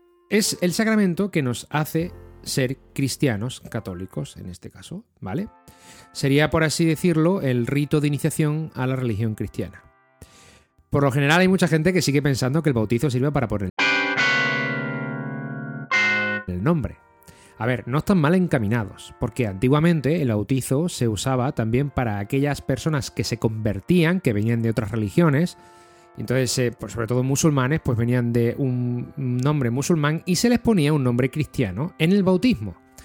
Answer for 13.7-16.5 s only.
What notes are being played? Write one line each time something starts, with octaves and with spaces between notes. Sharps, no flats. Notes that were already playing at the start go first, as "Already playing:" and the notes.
C#4 D4 G4 B4 C5 G5
D2 C3 A#3 C4 B4 C#5
G#2 F#4 C5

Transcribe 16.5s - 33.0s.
el nombre. A ver, no están mal encaminados, porque antiguamente el bautizo se usaba también para aquellas personas que se convertían, que venían de otras religiones, entonces, eh, pues sobre todo musulmanes, pues venían de un nombre musulmán y se les ponía un nombre cristiano en el bautismo